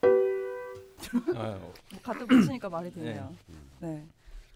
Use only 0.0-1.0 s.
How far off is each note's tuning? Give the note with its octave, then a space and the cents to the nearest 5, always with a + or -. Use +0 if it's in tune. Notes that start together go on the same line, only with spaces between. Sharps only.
G4 -30 B4 +0